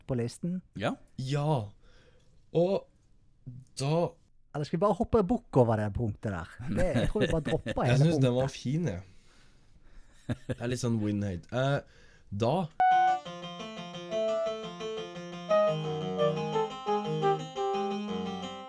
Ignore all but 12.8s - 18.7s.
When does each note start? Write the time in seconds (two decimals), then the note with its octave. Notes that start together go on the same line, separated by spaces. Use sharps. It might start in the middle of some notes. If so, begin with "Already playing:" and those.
Already playing: F#5
12.91 F3
13.08 D4
13.26 F3
13.42 F3
13.59 A3
13.77 F3
13.94 F3
14.11 A3 E5
14.28 D4
14.46 A3
14.63 F3
14.80 A3
14.97 F3
15.15 F3
15.32 F3
15.50 G#3 D#5
15.67 D#3
15.84 F#2
16.01 F#2
16.18 D#3 D5
16.36 G#3
16.53 C4 A4
16.70 C4
16.87 G#3 G#4
17.05 D#3
17.22 C4 G4
17.39 C4
17.56 C4 G4
17.74 G#3
17.91 G#3
18.08 F#2
18.26 G3
18.43 C4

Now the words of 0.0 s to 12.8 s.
på listen? ja. ja. Og da Eller skal vi bare hoppe bukk over det punktet der? Det, jeg tror vi bare dropper Jeg hele syns den var fin, jeg. Det er litt sånn win-hate. Eh, da